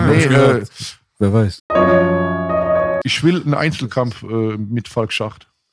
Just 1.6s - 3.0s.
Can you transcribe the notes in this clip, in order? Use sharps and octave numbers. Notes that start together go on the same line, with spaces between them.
D#5
F#2 F3 C#5
D#5
D#5
C#5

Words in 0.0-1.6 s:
Nee, ich gehört. äh, Wer weiß.